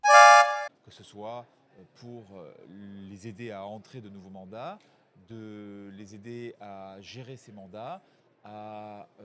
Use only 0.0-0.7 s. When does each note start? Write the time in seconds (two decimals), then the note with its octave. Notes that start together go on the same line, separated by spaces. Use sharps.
0.04 G#5
0.09 D5
0.13 F5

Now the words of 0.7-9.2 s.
que ce soit pour les aider à entrer de nouveaux mandats, de les aider à gérer ces mandats, à